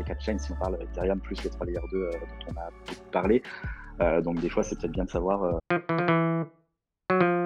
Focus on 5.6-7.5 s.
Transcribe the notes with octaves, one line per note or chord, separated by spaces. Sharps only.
F3
E3
F3
E3
F#3
F3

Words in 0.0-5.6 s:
les quatre chains, si on parle Ethereum plus les trois layers 2 euh, dont on a parlé. donc des fois, c'est peut-être bien de savoir,